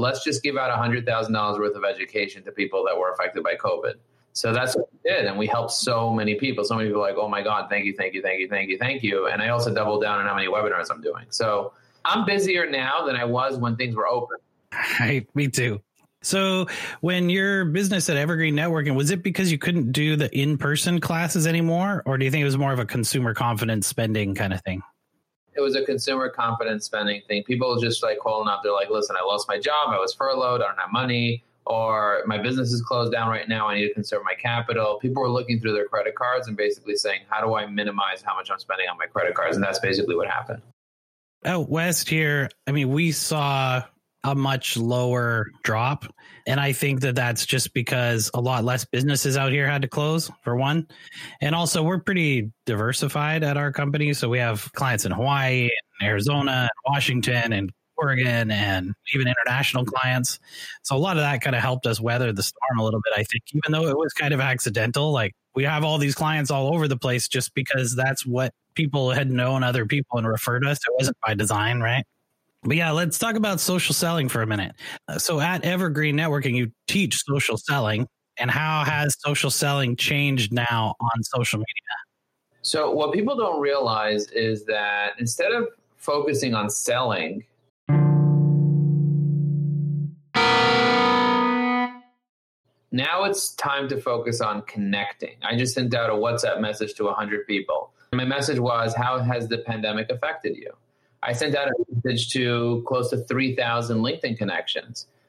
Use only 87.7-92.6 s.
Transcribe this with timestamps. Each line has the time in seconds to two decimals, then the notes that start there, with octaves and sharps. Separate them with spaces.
87.89 D3 F3
90.36 B3 A#4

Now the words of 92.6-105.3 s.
now it's time to focus on connecting. I just sent out a WhatsApp message to 100 people. My message was, How has the pandemic affected you? I sent out a message to close to 3,000 LinkedIn connections